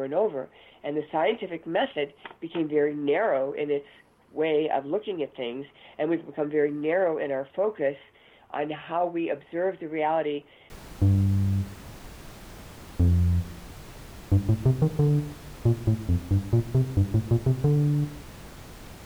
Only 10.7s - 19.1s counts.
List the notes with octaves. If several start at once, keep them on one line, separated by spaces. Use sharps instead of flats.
G2
F2
G2
A2
C3
D#3
D3
A#2
A2
F2
G2
A#2
C3
G2
A2
A#2
C3
D3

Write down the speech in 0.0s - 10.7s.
and over. And the scientific method became very narrow in its way of looking at things, and we've become very narrow in our focus on how we observe the reality